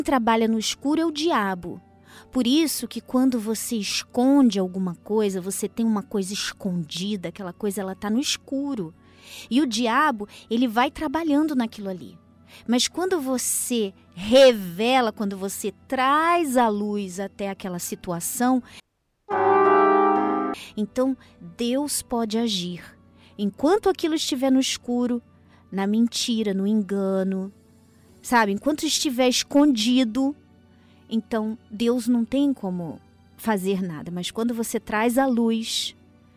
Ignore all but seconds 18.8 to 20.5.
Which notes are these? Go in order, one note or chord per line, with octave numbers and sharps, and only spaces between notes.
G#2 F#3 G#3 G4
D#4 E5 F5
C3 G4